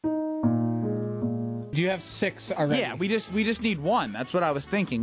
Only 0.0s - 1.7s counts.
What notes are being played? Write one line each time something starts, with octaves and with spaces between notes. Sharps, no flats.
D#4
A#2
G#3
A#2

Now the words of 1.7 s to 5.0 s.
Do you have six already? Yeah, we just we just need one. That's what I was thinking.